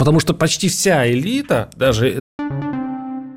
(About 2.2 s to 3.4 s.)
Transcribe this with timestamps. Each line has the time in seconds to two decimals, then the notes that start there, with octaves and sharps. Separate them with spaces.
2.39 D4
2.50 C#3
2.62 D4
2.73 C4